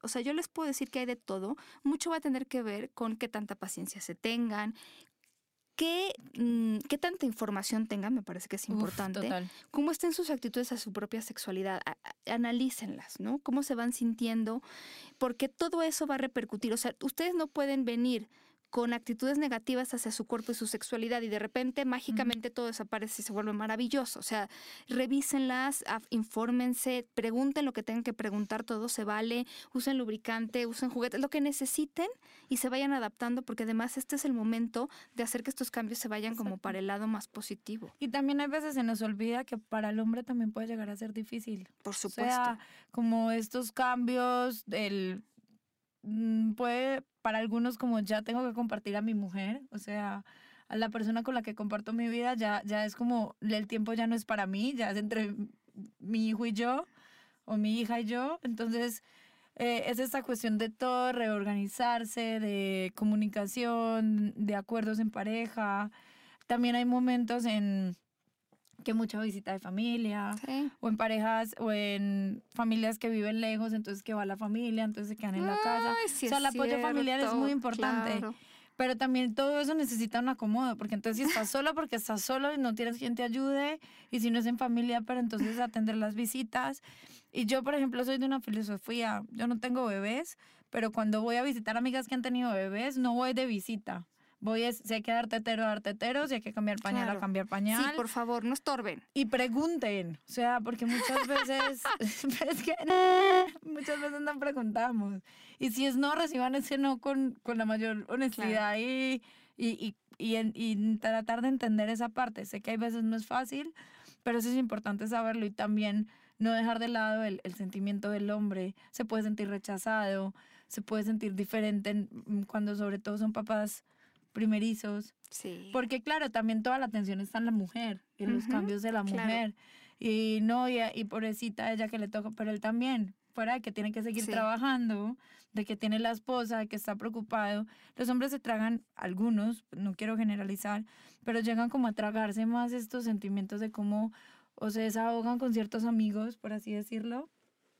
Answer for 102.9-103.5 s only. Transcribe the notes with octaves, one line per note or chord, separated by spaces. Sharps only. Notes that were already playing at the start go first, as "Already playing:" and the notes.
Already playing: F#4
G4
F#4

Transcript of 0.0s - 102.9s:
O sea, yo les puedo decir que hay de todo. Mucho va a tener que ver con qué tanta paciencia se tengan, qué, mm, qué tanta información tengan, me parece que es importante. cómo estén sus actitudes a su propia sexualidad, a- a- analícenlas, ¿no? Cómo se van sintiendo, porque todo eso va a repercutir. O sea, ustedes no pueden venir con actitudes negativas hacia su cuerpo y su sexualidad y de repente mágicamente todo desaparece y se vuelve maravilloso. O sea, revísenlas, infórmense, pregunten lo que tengan que preguntar, todo se vale, usen lubricante, usen juguetes, lo que necesiten y se vayan adaptando porque además este es el momento de hacer que estos cambios se vayan como para el lado más positivo. Y también hay veces se nos olvida que para el hombre también puede llegar a ser difícil. Por O supuesto. sea, como estos cambios mm, puede para algunos como ya tengo que compartir a mi mujer, o sea, a la persona con la que comparto mi vida ya ya es como el tiempo ya no es para mí, ya es entre mi hijo y yo o mi hija y yo, entonces eh, es esta cuestión de todo, reorganizarse, de comunicación, de acuerdos en pareja. También hay momentos en que mucha visita de familia, Sí. o en parejas o en familias que viven lejos, entonces que va la familia, entonces se quedan en la casa. Ay, sí o sea, el apoyo familiar es muy importante. claro. Pero también todo eso necesita un acomodo, porque entonces si estás solo, porque estás solo y no tienes quien te ayude, y si no es en familia, pero entonces atender las visitas. Y yo, por ejemplo, soy de una filosofía, yo no tengo bebés, pero cuando voy a visitar amigas que han tenido bebés, no voy de visita. Voy, es, si hay que dar tetero, dar tetero, si hay que cambiar pañal, Claro. a cambiar pañal. Sí, por favor, no estorben. Y pregunten, o sea, porque muchas veces, es que